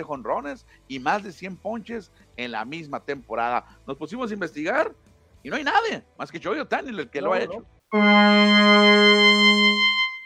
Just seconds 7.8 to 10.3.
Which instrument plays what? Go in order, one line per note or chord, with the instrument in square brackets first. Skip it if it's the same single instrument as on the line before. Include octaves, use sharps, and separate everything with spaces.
[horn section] G#3 [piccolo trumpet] C6